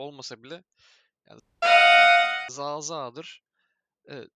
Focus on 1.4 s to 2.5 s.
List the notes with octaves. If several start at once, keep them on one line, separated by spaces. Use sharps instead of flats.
D#5 F5 F#5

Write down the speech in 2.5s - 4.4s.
Zaha Zaha'dır. E,